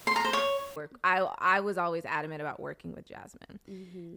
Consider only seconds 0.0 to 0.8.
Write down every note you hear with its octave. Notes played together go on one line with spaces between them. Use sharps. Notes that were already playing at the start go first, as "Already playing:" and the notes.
C6
A#5
C5
C#5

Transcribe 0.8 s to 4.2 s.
work. I I was always adamant about working with Jasmine, mm-hmm.